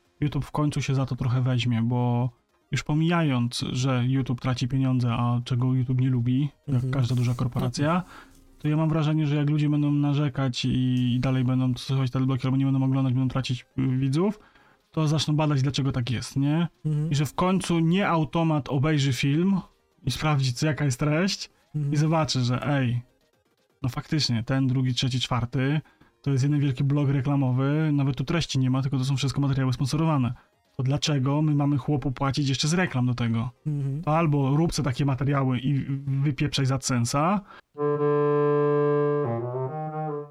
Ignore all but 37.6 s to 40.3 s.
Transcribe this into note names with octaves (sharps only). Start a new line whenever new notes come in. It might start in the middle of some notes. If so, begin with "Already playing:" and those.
D3
D3
A#2
B2
C3
D#3
D#3
D3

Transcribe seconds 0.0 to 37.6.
YouTube w końcu się za to trochę weźmie, bo już pomijając, że YouTube traci pieniądze, a czego YouTube nie lubi, jak Mhm. każda duża korporacja, to ja mam wrażenie, że jak ludzie będą narzekać i, i dalej będą stosować te bloki, albo nie będą oglądać, będą tracić y, widzów, to zaczną badać, dlaczego tak jest, nie? Mhm. I że w końcu nie automat obejrzy film i sprawdzi, co, jaka jest treść Mhm. i zobaczy, że ej, no faktycznie, ten, drugi, trzeci, czwarty, to jest jeden wielki blog reklamowy, nawet tu treści nie ma, tylko to są wszystko materiały sponsorowane. To dlaczego my mamy chłopu płacić jeszcze z reklam do tego? Mhm. Albo rób sobie takie materiały i wypieprzaj z AdSense'a,